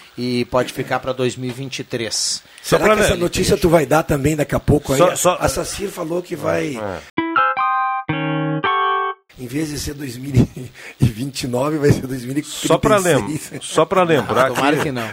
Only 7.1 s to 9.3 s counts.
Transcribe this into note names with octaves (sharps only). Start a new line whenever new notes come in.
E4
C5 G#5 E6 F6
G5 C6 D#6
D#3 C#4
G4 A4 F#5 C#6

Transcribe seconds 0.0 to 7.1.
e pode ficar para 2023. Será pra que essa notícia tu vai dar também daqui a pouco? Aí? Só- só- A Sacir falou que vai, É.